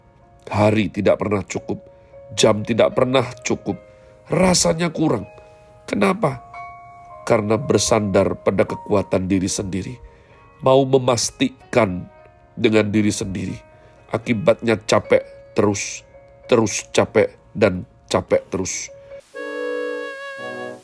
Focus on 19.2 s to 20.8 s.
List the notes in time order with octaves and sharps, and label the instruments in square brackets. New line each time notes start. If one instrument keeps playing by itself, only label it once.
[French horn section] D4 A4 B4 [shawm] C#5
[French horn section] G#2 B2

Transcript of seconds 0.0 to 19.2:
Hari tidak pernah cukup, jam tidak pernah cukup, rasanya kurang. Kenapa? Karena bersandar pada kekuatan diri sendiri. Mau memastikan dengan diri sendiri. Akibatnya capek terus, terus capek dan capek terus.